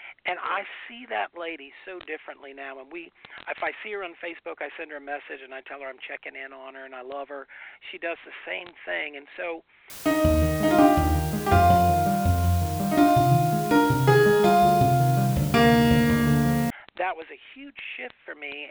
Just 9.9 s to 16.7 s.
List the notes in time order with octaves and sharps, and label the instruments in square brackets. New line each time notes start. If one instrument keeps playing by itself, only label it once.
[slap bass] D4 [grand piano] D#4
[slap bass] D#2
D#3
[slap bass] G#3 [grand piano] D#4
[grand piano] F4
[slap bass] D4 [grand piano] G4
[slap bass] D#2
D#3
G#3
[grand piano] G4
[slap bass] F2 [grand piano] F4
[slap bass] F2
D#3
G3
F2
F2
D#3
G3
[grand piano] D#4
[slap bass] D4 [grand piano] F4
[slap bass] C3
D#3
G#3
[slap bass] D4 [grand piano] A#4
[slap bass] C3
[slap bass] D#3 [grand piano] G#4
[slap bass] G#3
[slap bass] G3 [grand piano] F4
[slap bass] D2
C3
D#3
G3
D2
[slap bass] C3 [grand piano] A#3
[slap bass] D#3
D2
D2
D3
F3